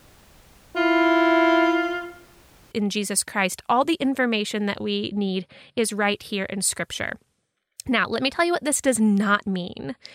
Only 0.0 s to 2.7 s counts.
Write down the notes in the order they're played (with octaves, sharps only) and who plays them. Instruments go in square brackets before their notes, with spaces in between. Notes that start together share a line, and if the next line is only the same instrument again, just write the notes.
[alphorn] E4 [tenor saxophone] F4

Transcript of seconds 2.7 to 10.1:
in Jesus Christ. All the information that we need is right here in scripture. Now, let me tell you what this does not mean.